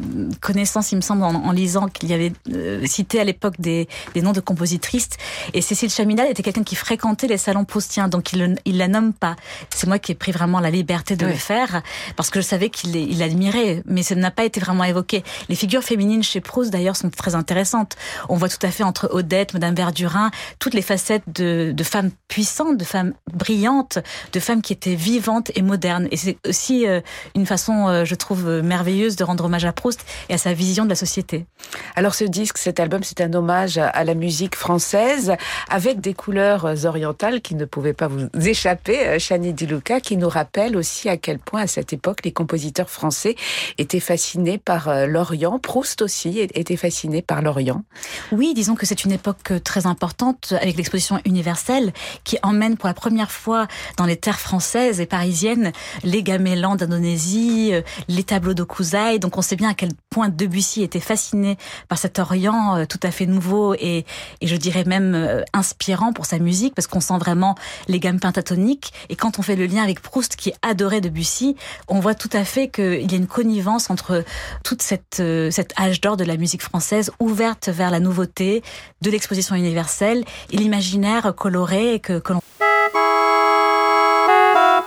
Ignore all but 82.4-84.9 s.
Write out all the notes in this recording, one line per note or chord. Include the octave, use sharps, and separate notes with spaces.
G#4 E5
E4 G#4 C#6
F#4 G#4
E4 F#4 F5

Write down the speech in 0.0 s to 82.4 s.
connaissance, il me semble, en, lisant qu'il y avait euh, cité à l'époque des, des noms de compositrices. Et Cécile Chaminade était quelqu'un qui fréquenter les salons proustiens, donc il, il la nomme pas. C'est moi qui ai pris vraiment la liberté de le faire, parce que je savais qu'il il admirait, mais ça n'a pas été vraiment évoqué. Les figures féminines chez Proust, d'ailleurs, sont très intéressantes. On voit tout à fait entre Odette, Madame Verdurin, toutes les facettes de, de femmes puissantes, de femmes brillantes, de femmes qui étaient vivantes et modernes. Et c'est aussi euh, une façon, euh, je trouve, merveilleuse de rendre hommage à Proust et à sa vision de la société. Alors ce disque, cet album, c'est un hommage à la musique française avec des couleurs orientales qui ne pouvaient pas vous échapper, euh, Chani Di Luca, qui nous rappelle aussi à quel point à cette époque les compositeurs français étaient fascinés par euh, l'Orient. Proust aussi était fasciné par l'Orient. Oui, disons que c'est une époque euh, très importante avec l'exposition universelle qui emmène pour la première fois dans les terres françaises et parisiennes les gamélans d'Indonésie, les tableaux de Kouzaï. Donc on sait bien à quel point Debussy était fasciné par cet Orient tout à fait nouveau et je dirais même inspirant pour sa musique parce qu'on sent vraiment les gammes pentatoniques. Et quand on fait le lien avec Proust qui adorait Debussy, on voit tout à fait qu'il y a une connivence entre toute cette, euh, cet âge d'or de la musique française ouverte vers la nouveauté, de l'exposition universelle et l'imaginaire coloré que, que l'on